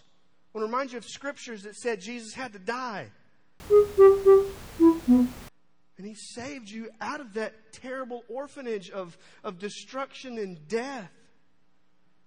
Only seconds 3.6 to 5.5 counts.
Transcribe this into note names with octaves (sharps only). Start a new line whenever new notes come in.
G#4
G4
G4
E4
B3